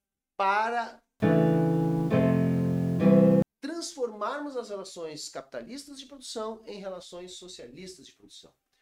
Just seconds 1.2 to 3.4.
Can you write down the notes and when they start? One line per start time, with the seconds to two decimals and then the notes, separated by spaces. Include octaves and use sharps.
1.22 C#3 E3 A3 D4
2.10 F2 C3 F3 A3
3.00 D2 C3 E3 G3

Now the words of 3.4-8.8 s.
transformarmos as relações capitalistas de produção em relações socialistas de produção.